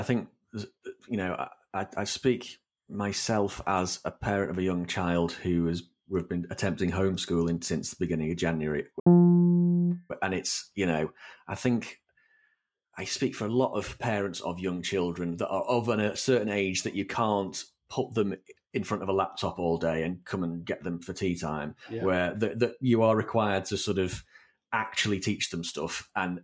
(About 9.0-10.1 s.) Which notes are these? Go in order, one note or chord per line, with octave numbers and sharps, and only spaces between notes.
F3